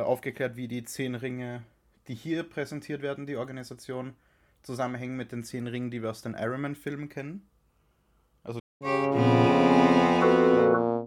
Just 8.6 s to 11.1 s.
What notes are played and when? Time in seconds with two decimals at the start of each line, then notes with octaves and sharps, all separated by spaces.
8.83 C#3 G4 C#5
9.14 F2 A#2 B3 C4
9.47 G#5
10.21 F#4 A4 B4
10.53 A#2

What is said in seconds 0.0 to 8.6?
aufgeklärt, wie die zehn Ringe, die hier präsentiert werden, die Organisation, zusammenhängen mit den zehn Ringen, die wir aus den Iron Man-Filmen kennen. Also